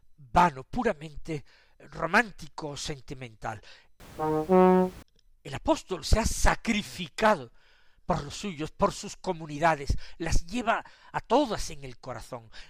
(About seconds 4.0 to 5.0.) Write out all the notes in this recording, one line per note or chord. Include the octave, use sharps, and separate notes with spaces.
D#3
F#3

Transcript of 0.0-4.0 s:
vano, puramente romántico o sentimental.